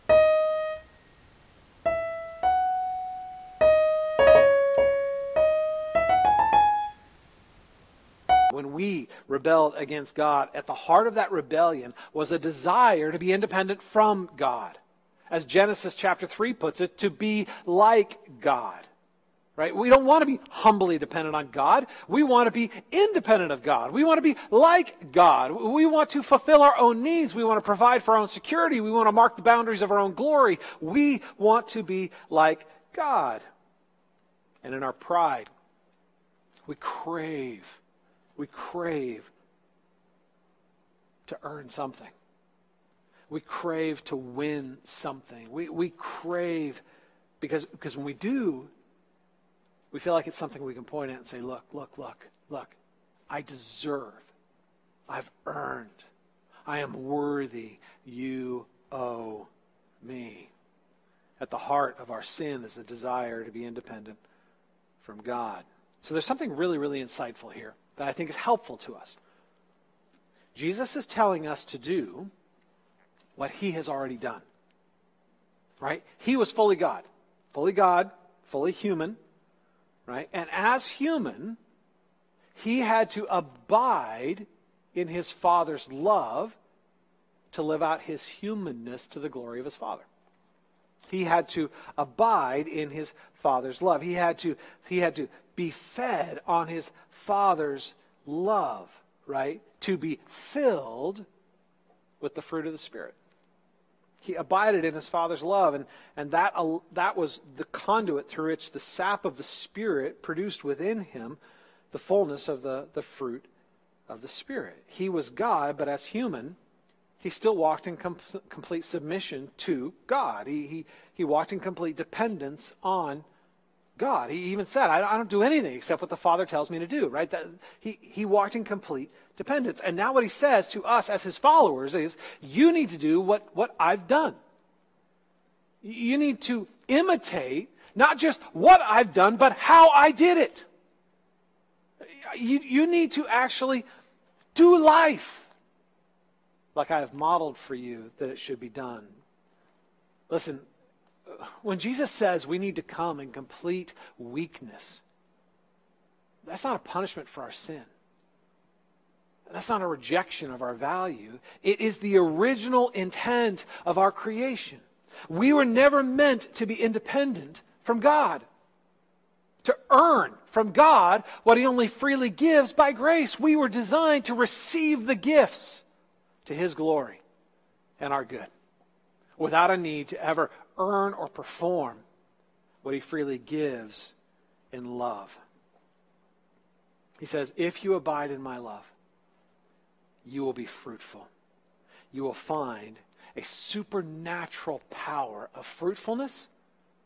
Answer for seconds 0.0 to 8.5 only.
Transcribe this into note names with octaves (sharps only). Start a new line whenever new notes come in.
D#5
E5
F#5
D#5
C#5
D#5
C#5
C#5
D#5
E5
F#5
G#5
A5
G#5
F#5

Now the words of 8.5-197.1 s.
when we rebelled against God, at the heart of that rebellion was a desire to be independent from God. As Genesis chapter 3 puts it, to be like God. Right? We don't want to be humbly dependent on God. We want to be independent of God. We want to be like God. We want to fulfill our own needs. We want to provide for our own security. We want to mark the boundaries of our own glory. We want to be like God. And in our pride, we crave, we crave to earn something. We crave to win something. We, we crave because, because when we do, we feel like it's something we can point at and say, look, look, look, look. I deserve. I've earned. I am worthy. You owe me. At the heart of our sin is a desire to be independent from God. So there's something really, really insightful here that I think is helpful to us. Jesus is telling us to do what he has already done. Right? He was fully God. Fully God, fully human Right? And as human, he had to abide in his Father's love to live out his humanness to the glory of his Father. He had to abide in his Father's love. He had to, he had to be fed on his Father's love, right? To be filled with the fruit of the Spirit he abided in his father's love and, and that, that was the conduit through which the sap of the spirit produced within him the fullness of the, the fruit of the spirit. He was god but as human he still walked in com- complete submission to god. He, he, he walked in complete dependence on God. He even said, I, don't do anything except what the Father tells me to do, right? That, he, he walked in complete dependence. And now what he says to us as his followers is, you need to do what, what I've done. You need to imitate not just what I've done, but how I did it. You, you need to actually do life like I have modeled for you that it should be done. Listen, when Jesus says we need to come in complete weakness, that's not a punishment for our sin. That's not a rejection of our value. It is the original intent of our creation. We were never meant to be independent from God, to earn from God what He only freely gives by grace. We were designed to receive the gifts to His glory and our good without a need to ever earn or perform what he freely gives in love. He says, If you abide in my love, you will be fruitful. You will find a supernatural power of fruitfulness